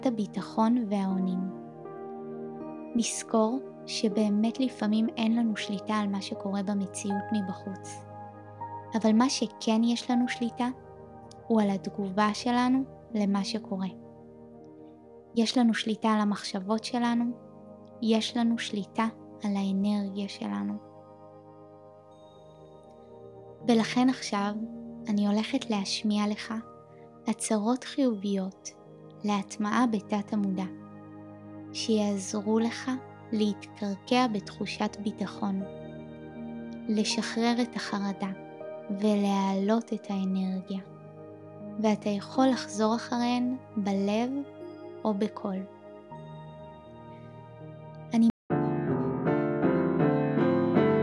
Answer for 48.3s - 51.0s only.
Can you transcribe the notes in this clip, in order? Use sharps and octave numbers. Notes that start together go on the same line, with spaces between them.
E2 D3 F3 A3
F1 E2 C3
D3 A3 D4 F4 A4
F2 E3 G3 C4 F4
D3 A3 C4
A2 F3 C4
G2 D3 A3 E4 A4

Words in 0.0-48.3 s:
הביטחון והאונים. לזכור שבאמת לפעמים אין לנו שליטה על מה שקורה במציאות מבחוץ. אבל מה שכן יש לנו שליטה הוא על התגובה שלנו למה שקורה. יש לנו שליטה על המחשבות שלנו, יש לנו שליטה על האנרגיה שלנו. ולכן עכשיו אני הולכת להשמיע לך הצהרות חיוביות להטמעה בתת המודע, שיעזרו לך להתקרקע בתחושת ביטחון, לשחרר את החרדה ולהעלות את האנרגיה, ואתה יכול לחזור אחריהן בלב או בקול. אני